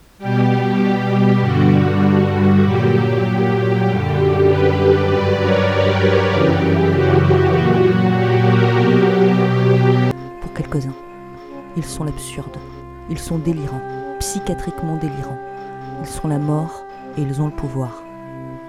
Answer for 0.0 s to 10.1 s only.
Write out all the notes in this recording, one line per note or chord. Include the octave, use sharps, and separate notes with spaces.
B2 G3 G4
G2 D3 G3 F#4
A#2 F#3 G4
F#2 D3 G3 G4
G4 B4
G2 F#3 B4 D5
A#4 C#5
G4
F#2 C#3 E3
F#4
A#2 F#3
G4
F#4 A#4
B2 F#3 G4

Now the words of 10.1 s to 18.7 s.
Pour quelques-uns, ils sont l'absurde, ils sont délirants, psychiatriquement délirants. Ils sont la mort et ils ont le pouvoir.